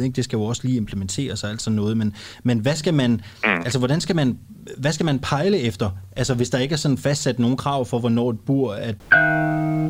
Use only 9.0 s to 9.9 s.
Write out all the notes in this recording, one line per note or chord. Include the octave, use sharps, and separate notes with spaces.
D#3 E5 F5 F#6 G6